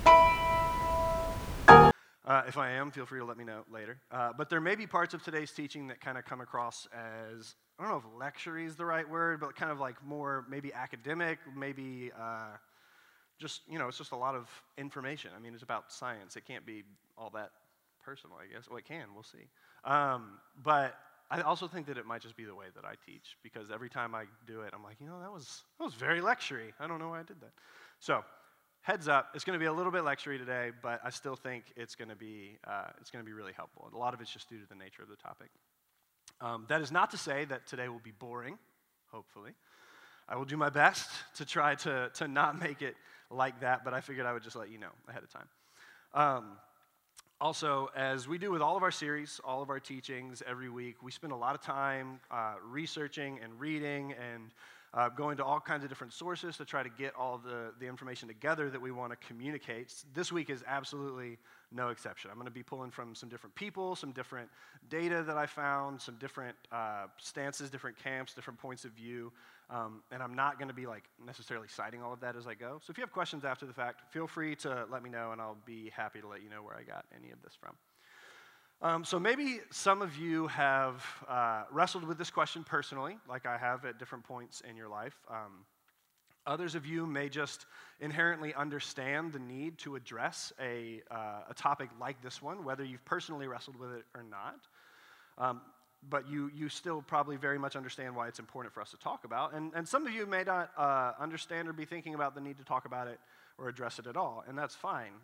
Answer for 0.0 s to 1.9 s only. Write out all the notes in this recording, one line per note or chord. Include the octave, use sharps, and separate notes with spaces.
E5 B5 D7
D#1 A#4 F#5 G#5 D#6 G#6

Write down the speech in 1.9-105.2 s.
Uh, if I am, feel free to let me know later. Uh, but there may be parts of today's teaching that kind of come across as I don't know if lecture is the right word, but kind of like more maybe academic, maybe uh, just, you know, it's just a lot of information. I mean, it's about science. It can't be all that personal, I guess. Well, it can, we'll see. Um, but I also think that it might just be the way that I teach because every time I do it, I'm like, you know, that was, that was very lectury. I don't know why I did that. So, heads up, it's going to be a little bit lectury today, but I still think it's going to be, uh, it's going to be really helpful. A lot of it's just due to the nature of the topic. Um, that is not to say that today will be boring, hopefully. I will do my best to try to, to not make it like that, but I figured I would just let you know ahead of time. Um, also, as we do with all of our series, all of our teachings every week, we spend a lot of time uh, researching and reading and uh, going to all kinds of different sources to try to get all the, the information together that we want to communicate. This week is absolutely no exception. I'm going to be pulling from some different people, some different data that I found, some different uh, stances, different camps, different points of view. Um, and I'm not going to be like necessarily citing all of that as I go. So if you have questions after the fact, feel free to let me know, and I'll be happy to let you know where I got any of this from. Um, so maybe some of you have uh, wrestled with this question personally, like I have at different points in your life. Um, others of you may just inherently understand the need to address a, uh, a topic like this one, whether you've personally wrestled with it or not. Um, but you, you still probably very much understand why it's important for us to talk about. And, and some of you may not uh, understand or be thinking about the need to talk about it or address it at all, and that's fine.